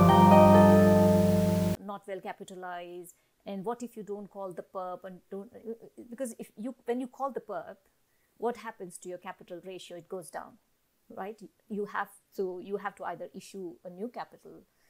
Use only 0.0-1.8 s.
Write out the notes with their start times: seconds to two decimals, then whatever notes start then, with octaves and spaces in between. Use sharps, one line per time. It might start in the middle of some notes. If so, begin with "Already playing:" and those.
Already playing: G1 G2 F3 D6
0.08 G5 A#5
0.31 D#5 G5
0.54 A4